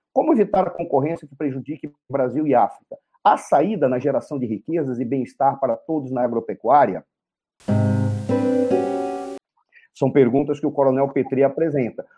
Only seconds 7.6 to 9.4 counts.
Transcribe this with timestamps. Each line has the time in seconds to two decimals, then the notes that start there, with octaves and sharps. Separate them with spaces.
7.68 G#2 C3
8.29 C4 D4 B4
8.71 C#4 F#4 G4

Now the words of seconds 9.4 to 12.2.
São perguntas que o Coronel Petri apresenta.